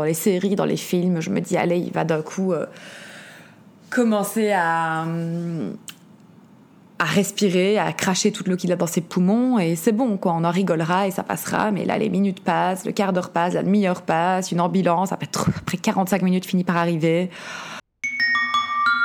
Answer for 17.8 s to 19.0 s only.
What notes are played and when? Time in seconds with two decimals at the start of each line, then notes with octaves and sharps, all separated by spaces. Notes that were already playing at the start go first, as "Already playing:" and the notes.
18.04 C#7
18.20 A#6
18.35 D6
18.54 D6
18.86 F6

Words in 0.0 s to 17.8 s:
les séries, dans les films. Je me dis, allez, il va d'un coup euh, commencer à, à respirer, à cracher toute l'eau qu'il a dans ses poumons. Et c'est bon, quoi. On en rigolera et ça passera. Mais là, les minutes passent, le quart d'heure passe, la demi-heure passe, une ambulance, après, après 45 minutes, finit par arriver.